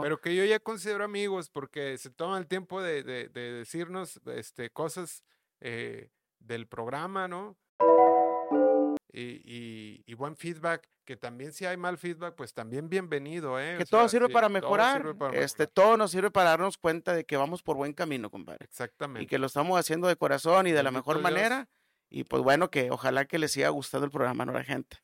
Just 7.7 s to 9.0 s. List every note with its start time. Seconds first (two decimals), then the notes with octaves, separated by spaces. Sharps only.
7.80 E4 B4 D5 B5
7.88 E5
7.98 F#5
8.07 E5
8.51 D4 A4 C5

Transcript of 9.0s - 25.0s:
Y, y, y, buen feedback, que también si hay mal feedback, pues también bienvenido, ¿eh? Que todo, sirve para mejorar, todo sirve para este, mejorar. todo nos sirve para darnos cuenta de que vamos por buen camino, compadre. Exactamente. Y que lo estamos haciendo de corazón y de la mejor manera. Y pues bueno, que ojalá que les siga gustando el programa, ¿no? La gente.